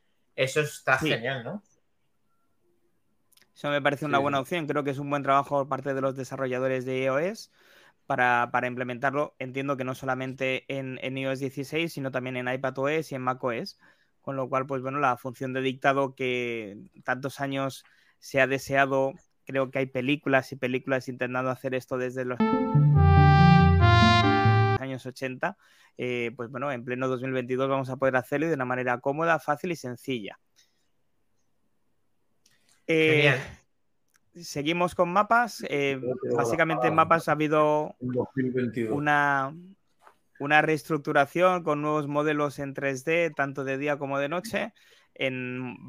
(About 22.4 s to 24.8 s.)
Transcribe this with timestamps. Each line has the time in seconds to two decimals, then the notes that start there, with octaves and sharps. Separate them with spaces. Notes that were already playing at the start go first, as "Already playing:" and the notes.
Already playing: A3 A4
22.53 C4
22.74 D3
22.96 F2 G4
23.17 D3
23.38 F3
23.59 F2
23.81 A2 F4
24.02 A3
24.23 D4 G4
24.45 A2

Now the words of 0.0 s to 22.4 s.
Eso está genial, ¿no? Eso me parece una buena opción. Creo que es un buen trabajo por parte de los desarrolladores de iOS para, implementarlo. Entiendo que no solamente en, iOS 16, sino también en iPadOS y en macOS. Con lo cual, pues bueno, la función de dictado que tantos años se ha deseado, creo que hay películas y películas intentando hacer esto desde los